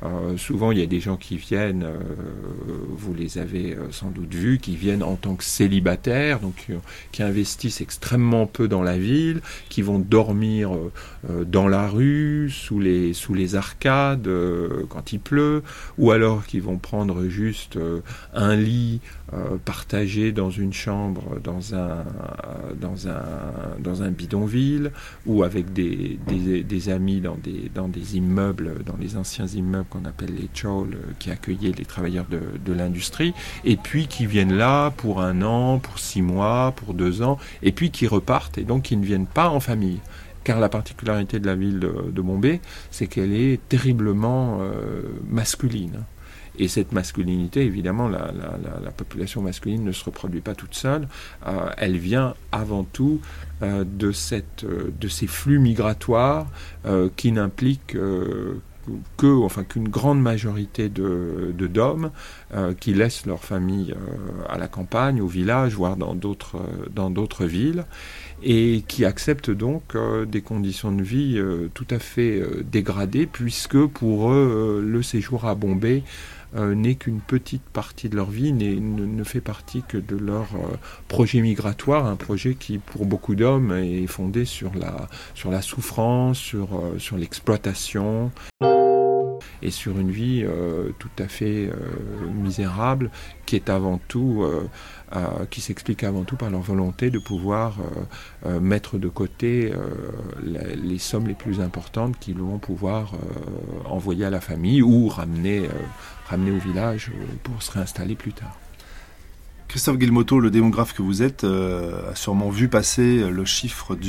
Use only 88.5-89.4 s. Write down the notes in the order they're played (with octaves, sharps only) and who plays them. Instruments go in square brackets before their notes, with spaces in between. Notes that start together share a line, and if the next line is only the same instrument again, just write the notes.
[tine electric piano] C3 G4 A#4 F5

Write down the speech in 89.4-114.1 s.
et sur une vie tout à fait misérable qui est avant tout qui s'explique avant tout par leur volonté de pouvoir mettre de côté les, sommes les plus importantes qu'ils vont pouvoir envoyer à la famille ou ramener ramener au village euh, pour se réinstaller plus tard. Christophe Guilmoto, le démographe que vous êtes, euh, a sûrement vu passer le chiffre du